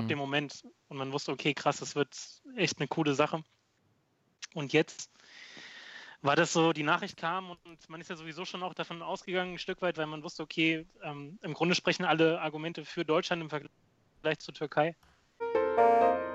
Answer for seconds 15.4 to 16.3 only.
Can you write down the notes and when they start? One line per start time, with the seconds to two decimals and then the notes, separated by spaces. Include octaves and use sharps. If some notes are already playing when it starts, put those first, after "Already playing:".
Already playing: A#4
15.55 A4 C5
15.77 A#3 A#4 D5
16.01 C5 D#5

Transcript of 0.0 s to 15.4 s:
ab dem Moment. Und man wusste, okay, krass, das wird echt eine coole Sache. Und jetzt war das so, die Nachricht kam und man ist ja sowieso schon auch davon ausgegangen, ein Stück weit, weil man wusste, okay, ähm, im Grunde sprechen alle Argumente für Deutschland im Vergleich zur Türkei.